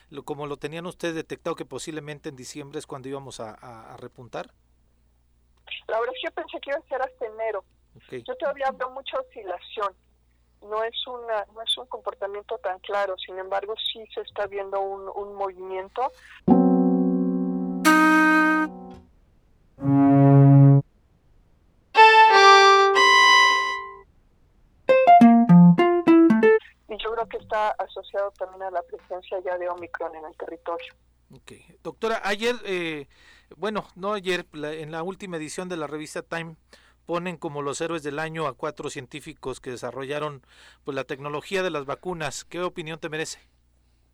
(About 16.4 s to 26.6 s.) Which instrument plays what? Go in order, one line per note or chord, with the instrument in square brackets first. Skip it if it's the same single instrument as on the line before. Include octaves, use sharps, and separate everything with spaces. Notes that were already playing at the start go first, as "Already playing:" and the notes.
[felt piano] F#3 B3 C4
[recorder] D#4
[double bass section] C#3
[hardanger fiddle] A4 A5
G4 D6
B5 C6
[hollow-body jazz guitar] C5
F5
A#3
F3
F4
E4
A3
A4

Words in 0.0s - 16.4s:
como lo tenían ustedes detectado que posiblemente en diciembre es cuando íbamos a, repuntar. La verdad es que yo pensé que iba a ser hasta enero. Yo todavía veo mucha oscilación. No es una no es un comportamiento tan claro. Sin embargo, sí se está viendo un, un movimiento